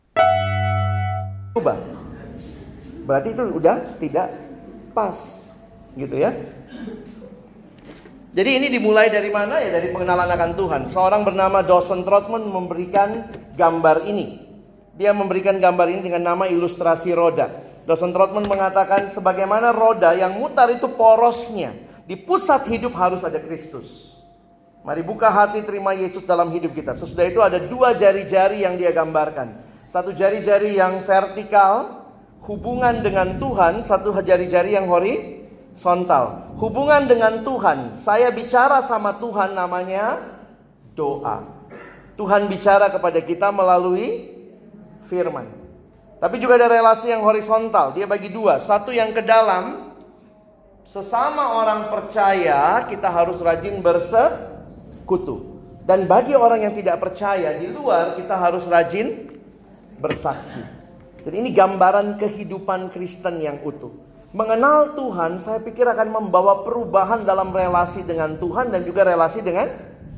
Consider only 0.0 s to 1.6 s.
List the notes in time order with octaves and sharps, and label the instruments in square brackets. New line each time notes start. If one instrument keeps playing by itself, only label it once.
[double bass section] G2 [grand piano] E5 F#5